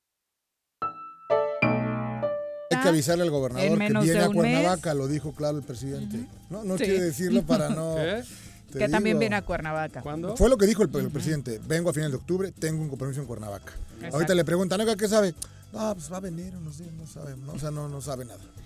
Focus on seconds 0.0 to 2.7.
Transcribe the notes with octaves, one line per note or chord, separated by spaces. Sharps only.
E6
A4 D5 E5
B1 A3 D#4 D7
D5